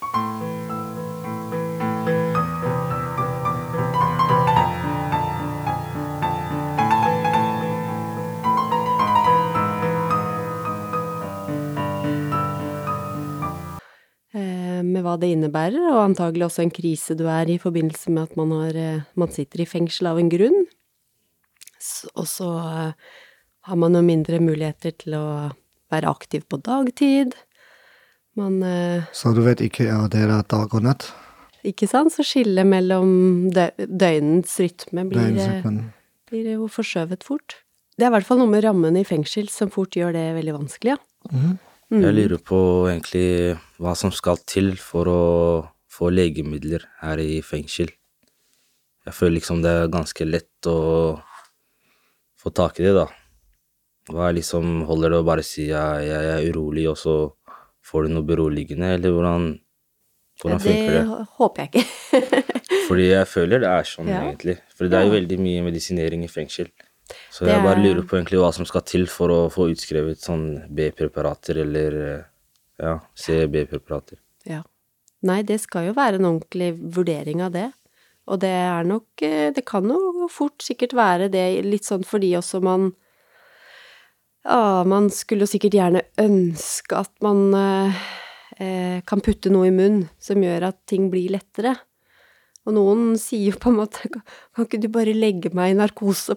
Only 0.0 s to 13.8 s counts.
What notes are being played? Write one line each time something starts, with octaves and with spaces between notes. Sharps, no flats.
C#6
A2 C6
E3
A2 E6
E3
A2
E3
A2
E3
E2 D#6
C3 E3
E2 E6
C3 E3 D6
E2 D6
C3 E3
B5
E2 C6
C6
C3 E3 B5
A5
F2 A#5
D3
F2 A5
D3
F2 G#5
D3
F2 A5
D3
A2 G#5
A5
E3 G#5
G#5
A2 A5
E3
A2
E3
A2 B5
C6
E3 A#5
B5
G#2 C6
B5
A#5
E3 B5
G#2 E6
E3
G#2 D#6
E3
G#2 D#6
E3 D#6
G2
D3
G2
D3
G2 E6
D3
G2 D#6
D3
F2 D6